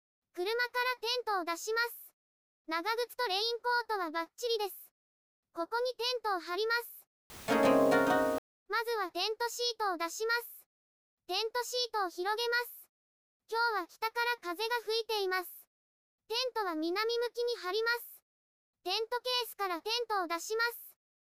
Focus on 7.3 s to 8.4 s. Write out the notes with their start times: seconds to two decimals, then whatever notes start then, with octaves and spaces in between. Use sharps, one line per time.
7.48 A3 A#3 C#4 D#4 E4 G#4
7.63 C#3 G#3 C4 C#4
7.91 F4 F#4 A#4
8.07 D#4 F#4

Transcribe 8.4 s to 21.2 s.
まずはテントシートを出します。テントシートを広げます。今日は北から風が吹いています。テントは南向きに張ります。テントケースからテントを出します。